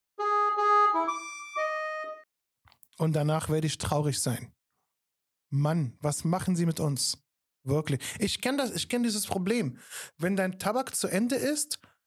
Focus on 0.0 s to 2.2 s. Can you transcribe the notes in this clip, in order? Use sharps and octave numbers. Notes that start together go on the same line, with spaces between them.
G#4
G#4
E4
D6
D#5